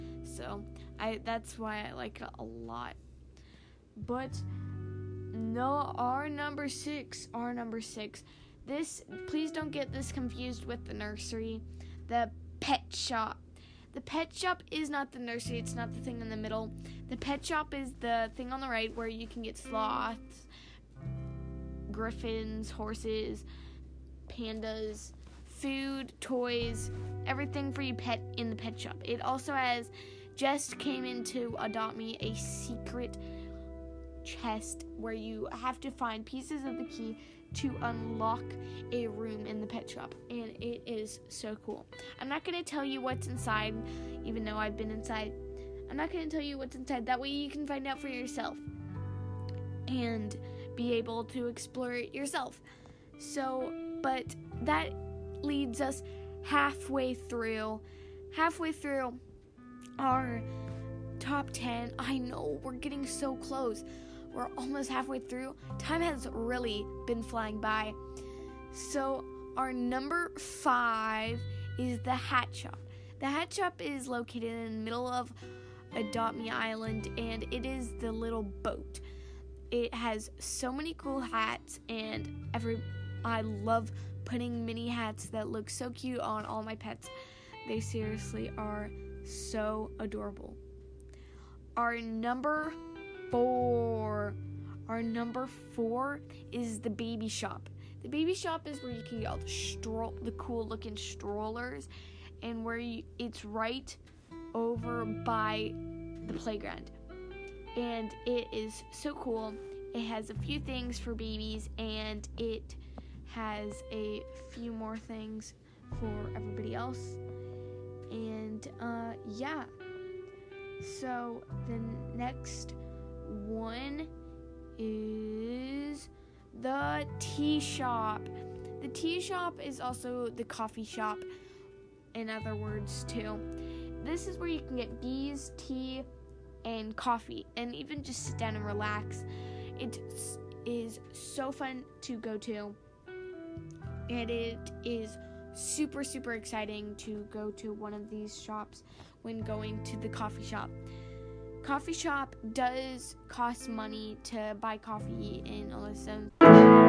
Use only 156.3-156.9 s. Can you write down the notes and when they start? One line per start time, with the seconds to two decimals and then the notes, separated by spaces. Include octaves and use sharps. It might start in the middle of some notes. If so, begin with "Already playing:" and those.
156.41 A2 E3 B3 E4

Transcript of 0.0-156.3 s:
So I that's why I like it a lot. But no, our number six, our number six this, please don't get this confused with the nursery. The pet shop. The pet shop is not the nursery, it's not the thing in the middle. The pet shop is the thing on the right where you can get sloths, griffins, horses, pandas, food, toys, everything for your pet in the pet shop. It also has just came into Adopt Me a secret chest where you have to find pieces of the key to unlock a room in the pet shop, and it is so cool. I'm not going to tell you what's inside, even though I've been inside. I'm not going to tell you what's inside. That way you can find out for yourself and be able to explore it yourself. So, but that leads us halfway through. Halfway through our top 10. I know we're getting so close. We're almost halfway through. Time has really been flying by. So, our number five is the Hat Shop. The Hat Shop is located in the middle of Adopt Me Island and it is the little boat. It has so many cool hats and every I love putting mini hats that look so cute on all my pets. They seriously are so adorable. Our number four. Our number four is the baby shop. The baby shop is where you can get all the stroll, the cool looking strollers, and where you, it's right over by the playground. And it is so cool. It has a few things for babies and it has a few more things for everybody else. And uh, yeah. So the next one is the tea shop. The tea shop is also the coffee shop, in other words, too. This is where you can get bees, tea, and coffee, and even just sit down and relax. It is so fun to go to, and it is super, super exciting to go to one of these shops when going to the coffee shop. Coffee shop does cost money to buy coffee in Alyssa.